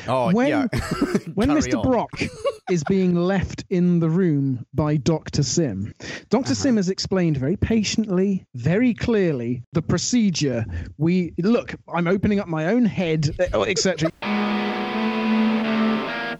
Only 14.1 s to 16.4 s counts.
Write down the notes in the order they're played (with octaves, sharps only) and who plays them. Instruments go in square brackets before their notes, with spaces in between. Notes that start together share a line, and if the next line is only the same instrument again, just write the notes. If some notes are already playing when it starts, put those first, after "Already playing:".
[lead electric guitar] A#2 B3 [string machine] G#3
[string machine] A3
[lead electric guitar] D2 C3
E2 A#3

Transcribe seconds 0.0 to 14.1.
Oh, when, yeah. when Mr. on. Brock is being left in the room by Dr. Sim, doctor Uh-huh. Sim has explained very patiently, very clearly the procedure. We look, I'm opening up my own head, etc.